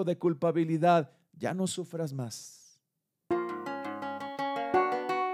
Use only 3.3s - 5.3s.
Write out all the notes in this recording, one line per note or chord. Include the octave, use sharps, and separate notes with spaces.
A#3 F4
G#2
C#4
G#2
C#4
C#4
C#4
A#3
D4 F#4
B3
F#4